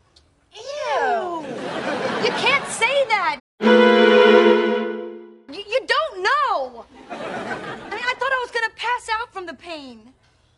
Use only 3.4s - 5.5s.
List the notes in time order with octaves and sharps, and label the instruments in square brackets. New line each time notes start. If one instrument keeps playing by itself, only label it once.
[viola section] A3 A#3 F4 G#4 A#4 B4